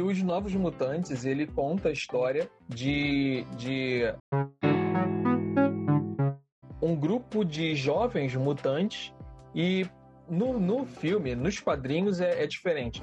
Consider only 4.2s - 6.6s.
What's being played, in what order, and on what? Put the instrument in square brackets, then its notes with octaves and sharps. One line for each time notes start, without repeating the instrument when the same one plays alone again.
[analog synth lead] C#3
[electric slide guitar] G#2 E3 F#4 [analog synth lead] D3
[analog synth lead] F#3
B3
C#4
D3
C#3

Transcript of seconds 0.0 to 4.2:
os Novos Mutantes, ele conta a história de, de